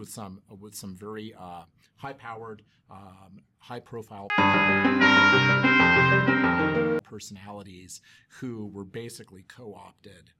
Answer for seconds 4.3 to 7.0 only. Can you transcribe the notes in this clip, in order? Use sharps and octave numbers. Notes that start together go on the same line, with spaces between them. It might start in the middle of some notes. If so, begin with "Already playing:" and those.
Already playing: G#4
G2
G2
G3
C4
G2 A#4
G2
C3
G3
C4 C5
F2
C3
G3
C4 A#4
F2
D#3
A#3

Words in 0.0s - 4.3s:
with some with some very uh, high-powered, um, high-profile